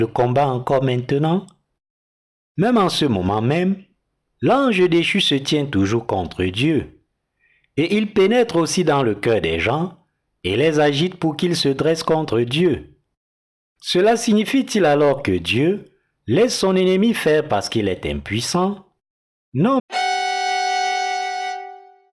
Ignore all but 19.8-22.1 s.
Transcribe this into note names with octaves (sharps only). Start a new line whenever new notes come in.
G4 F#5